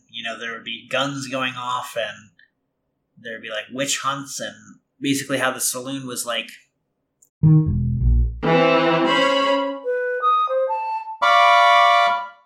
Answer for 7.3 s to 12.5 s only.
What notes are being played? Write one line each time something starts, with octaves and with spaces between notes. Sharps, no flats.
D#3
E1
A#1
E3 C4
C#4 C5 C#5 B5
B4
D#6
C5
A5
D5 F5 B5 C#6 D6